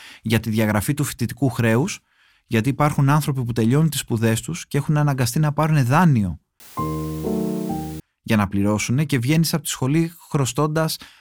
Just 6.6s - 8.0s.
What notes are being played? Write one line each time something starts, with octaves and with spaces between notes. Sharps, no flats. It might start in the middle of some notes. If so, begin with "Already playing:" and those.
D#2 C6
D#3 F#3 A3
D#2 G5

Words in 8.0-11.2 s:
για να πληρώσουν και βγαίνεις από τη σχολή χρωστώντας